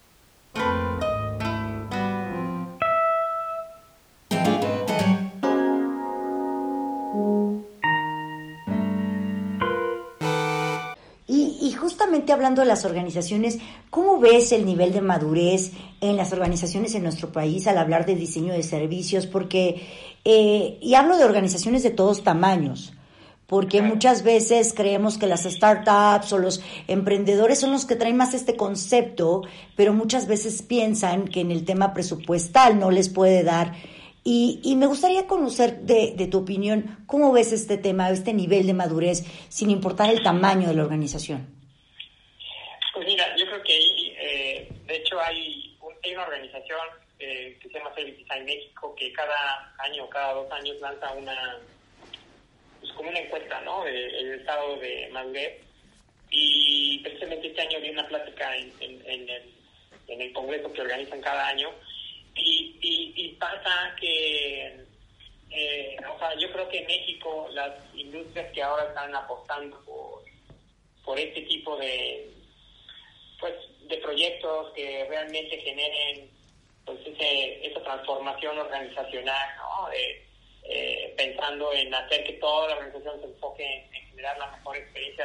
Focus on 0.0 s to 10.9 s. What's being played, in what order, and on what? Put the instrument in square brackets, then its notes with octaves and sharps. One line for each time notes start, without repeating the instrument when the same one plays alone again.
[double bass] F2 C4 [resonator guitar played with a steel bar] A3 A#3 B4
[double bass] G#1 D2 [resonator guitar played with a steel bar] D#5
[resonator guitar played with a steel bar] A3 E4
[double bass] G3 [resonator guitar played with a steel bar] B3 F#4
[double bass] F3 C4
[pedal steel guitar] E5
[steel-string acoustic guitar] E3 F3 G#3 C4 G5
A3 D4 E4 F4 G#4
G#2 B2 C4 B4
D#2 E3 A4 D#5 F#5
F#3 G3 C#5
[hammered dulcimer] G#3 A#3 B3 [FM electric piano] C#4 F#4 C5
[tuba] G#3
[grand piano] D#3 [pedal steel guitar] A#5
[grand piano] G2 A3
[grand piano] F4 [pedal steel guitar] A#4 B4 C6
[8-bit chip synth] D#3 A4 B4 [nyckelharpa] F#5 D6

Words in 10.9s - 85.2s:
Y, y, justamente hablando de las organizaciones, ¿cómo ves el nivel de madurez en las organizaciones en nuestro país al hablar de diseño de servicios? Porque, eh, y hablo de organizaciones de todos tamaños, porque muchas veces creemos que las startups o los emprendedores son los que traen más este concepto, pero muchas veces piensan que en el tema presupuestal no les puede dar. Y, y me gustaría conocer de, de, tu opinión, ¿cómo ves este tema, este nivel de madurez, sin importar el tamaño de la organización? Pues mira, yo creo que ahí, eh, de hecho, hay, hay una organización eh, que se llama Service Design México que cada año, cada dos años lanza una pues, como una encuesta, ¿no? El, estado de madurez. Y precisamente este año vi una plática en, en, el, en el congreso que organizan cada año. Y, y, pasa que, eh, o sea, yo creo que en México las industrias que ahora están apostando por, por este tipo de, pues, de proyectos que realmente generen pues ese, esa transformación organizacional, ¿no? Eh, pensando en hacer que toda la organización se enfoque en, generar la mejor experiencia